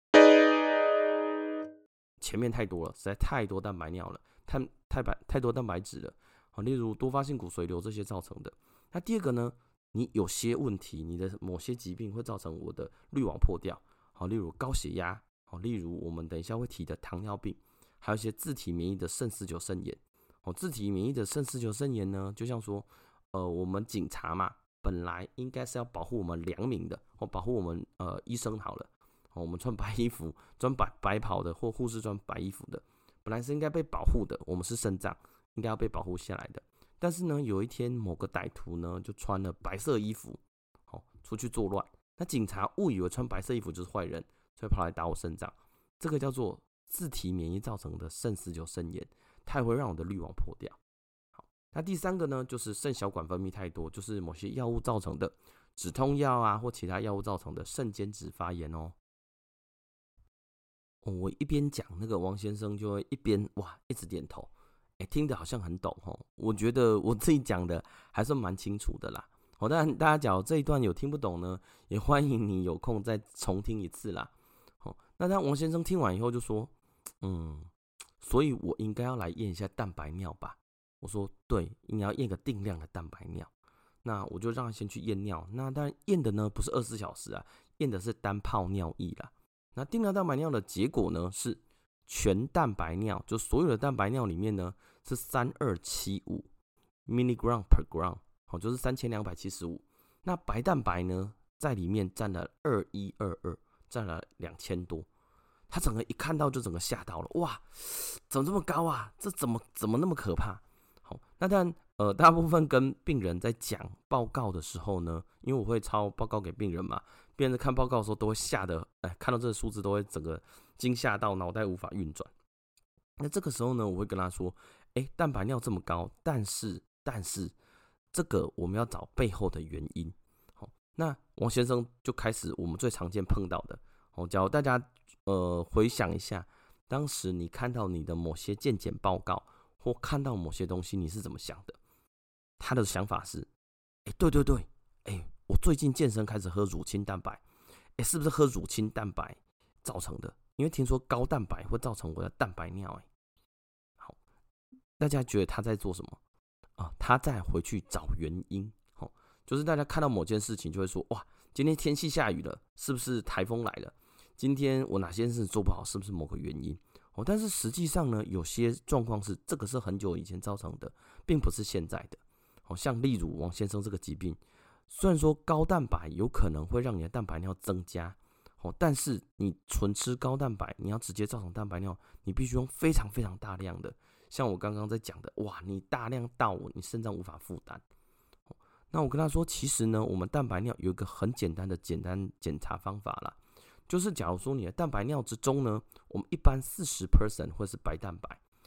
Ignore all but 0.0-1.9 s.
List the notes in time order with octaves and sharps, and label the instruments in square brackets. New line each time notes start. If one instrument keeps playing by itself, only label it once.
[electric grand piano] D#4 G#4 B4 D5 D#5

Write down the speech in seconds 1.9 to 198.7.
前面太多了，实在太多蛋白尿了，太太白太多蛋白质了，好，例如多发性骨髓瘤这些造成的。那第二个呢，你有些问题，你的某些疾病会造成我的滤网破掉，好，例如高血压，好，例如我们等一下会提的糖尿病，还有一些自体免疫的肾丝球肾炎。哦，自体免疫的肾丝球肾炎呢，就像说，呃，我们警察嘛，本来应该是要保护我们良民的，哦，保护我们呃医生好了。我们穿白衣服， 穿白白袍的，或护士穿白衣服的，本来是应该被保护的。我们是肾脏，应该要被保护下来的。但是呢，有一天某个歹徒呢，就穿了白色衣服，哦，出去作乱。那警察误以为穿白色衣服就是坏人，所以跑来打我肾脏。这个叫做自体免疫造成的肾丝球肾炎，它也会让我的滤网破掉。好，那第三个呢，就是肾小管分泌太多，就是某些药物造成的止痛药啊，或其他药物造成的肾间质发炎哦。我一边讲，那个王先生就会一边哇一直点头，哎，听得好像很懂哦。我觉得我自己讲的还算蛮清楚的啦。好，当然大家讲这一段有听不懂呢，也欢迎你有空再重听一次啦。好，那当王先生听完以后就说，嗯，所以我应该要来验一下蛋白尿吧？我说对，你要验个定量的蛋白尿。那我就让他先去验尿。那当然验的呢不是二十四小时啊，验的是单泡尿液啦。那定量蛋白尿的结果呢，是全蛋白尿，就所有的蛋白尿里面呢是三二七五 milligram per gram，好，就是三千两百七十五。那白蛋白呢，在里面占了二一二二，占了两千多。他整个一看到就整个吓到了，哇，怎么这么高啊？这怎么怎么那么可怕？好，那但。呃，大部分跟病人在讲报告的时候呢，因为我会抄报告给病人嘛，病人看报告的时候都会吓得，哎，看到这个数字都会整个惊吓到脑袋无法运转。那这个时候呢，我会跟他说，哎，蛋白尿这么高，但是但是这个我们要找背后的原因。好，那王先生就开始我们最常见碰到的，好，教大家呃回想一下，当时你看到你的某些健检报告或看到某些东西，你是怎么想的？他的想法是，哎，对对对，哎，我最近健身开始喝乳清蛋白，哎，是不是喝乳清蛋白造成的？因为听说高蛋白会造成我的蛋白尿，哎，好，大家觉得他在做什么啊？他在回去找原因，哦，就是大家看到某件事情就会说，哇，今天天气下雨了，是不是台风来了？今天我哪些事做不好，是不是某个原因？哦，但是实际上呢，有些状况是这个是很久以前造成的，并不是现在的。哦，像例如王先生这个疾病，虽然说高蛋白有可能会让你的蛋白尿增加，哦，但是你纯吃高蛋白，你要直接造成蛋白尿，你必须用非常非常大量的。像我刚刚在讲的，哇，你大量到你肾脏无法负担。那我跟他说，其实呢，我们蛋白尿有一个很简单的简单检查方法啦，就是假如说你的蛋白尿之中呢，我们一般四十 percent 会是白蛋白，